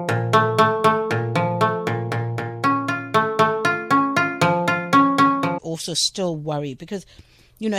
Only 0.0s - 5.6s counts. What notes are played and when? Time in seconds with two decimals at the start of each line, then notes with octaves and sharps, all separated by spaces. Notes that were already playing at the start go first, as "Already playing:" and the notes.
Already playing: F3
0.09 A#2
0.33 A3
0.58 A3
0.84 A3
1.11 A#2
1.35 F3
1.61 A3
1.87 A#2
2.12 A#2
2.38 A#2
2.64 C#4
2.88 F4
3.14 A3
3.39 A3
3.65 F4
3.90 C#4
4.16 F4
4.41 F3
4.68 F4
4.93 C#4
5.18 C#4
5.43 F3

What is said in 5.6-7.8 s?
also still worry because, you know,